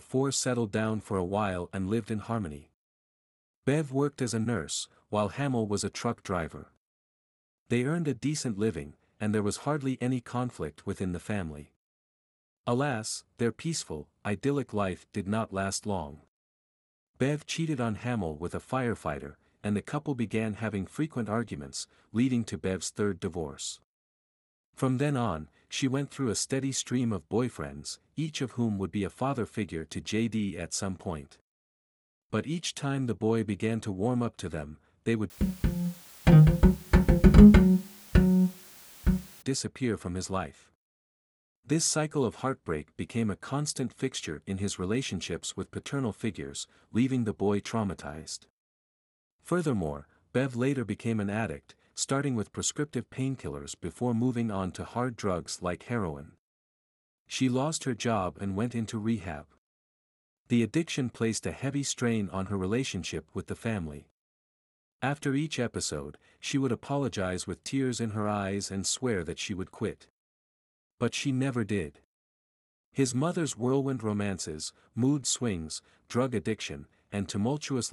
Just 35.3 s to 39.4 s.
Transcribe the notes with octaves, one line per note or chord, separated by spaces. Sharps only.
F#3
F3
F3
D#3
F3
F#3
F#3
F3
F#3
F#3
G#3
F#3
F#3
F#3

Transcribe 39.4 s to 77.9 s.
disappear from his life. This cycle of heartbreak became a constant fixture in his relationships with paternal figures, leaving the boy traumatized. Furthermore, Bev later became an addict, starting with prescriptive painkillers before moving on to hard drugs like heroin. She lost her job and went into rehab. The addiction placed a heavy strain on her relationship with the family. After each episode, she would apologize with tears in her eyes and swear that she would quit. But she never did. His mother's whirlwind romances, mood swings, drug addiction, and tumultuous